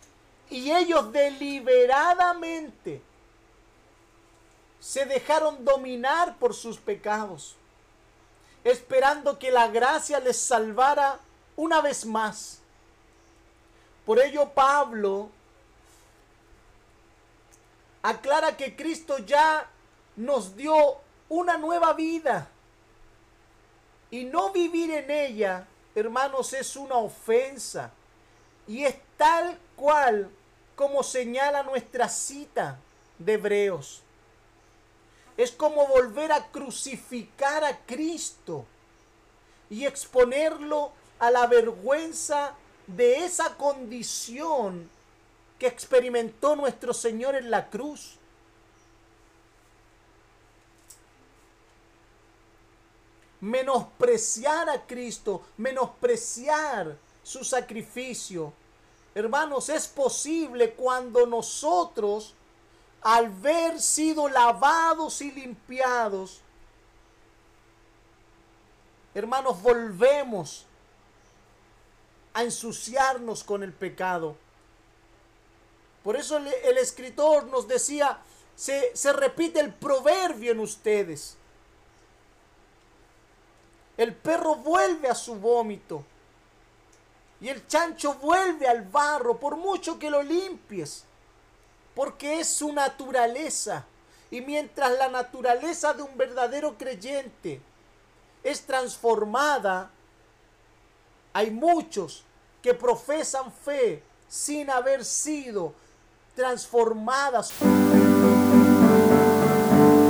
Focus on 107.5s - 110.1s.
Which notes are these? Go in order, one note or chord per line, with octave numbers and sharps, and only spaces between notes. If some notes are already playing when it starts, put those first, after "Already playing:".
G2 G3 B3 D4
G2 G3 B3 D4
G2 G3 B3 D4
G2 G3 B3 D4
G2 D3 A3 D4
G2 D3 A3 D4
G2 D3 A3 D4
G2 D3 A3 D4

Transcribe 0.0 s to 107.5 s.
Y ellos deliberadamente se dejaron dominar por sus pecados, esperando que la gracia les salvara una vez más. Por ello Pablo aclara que Cristo ya nos dio una nueva vida. Y no vivir en ella, hermanos, es una ofensa. Y es tal cual como señala nuestra cita de Hebreos. Es como volver a crucificar a Cristo y exponerlo a la vergüenza de esa condición que experimentó nuestro Señor en la cruz. Menospreciar a Cristo, menospreciar su sacrificio. Hermanos, es posible cuando nosotros, al ver sido lavados y limpiados, hermanos, volvemos a ensuciarnos con el pecado. Por eso el, el escritor nos decía, se, se repite el proverbio en ustedes. El perro vuelve a su vómito. Y el chancho vuelve al barro por mucho que lo limpies. Porque es su naturaleza. Y mientras la naturaleza de un verdadero creyente es transformada, hay muchos que profesan fe sin haber sido transformadas